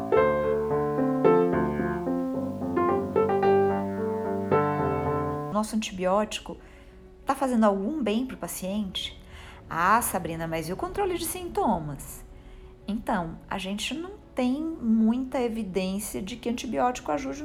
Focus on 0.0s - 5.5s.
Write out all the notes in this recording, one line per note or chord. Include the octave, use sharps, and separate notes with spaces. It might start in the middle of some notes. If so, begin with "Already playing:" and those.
Already playing: A1
A4
D2 C5
A3
D3
C4
F3 A4
D2
F3
C4
G1
F2
F4
G1 G4
G1 A4
G4
G2 G4
G2
A3
G2
D3 A4
F1
D3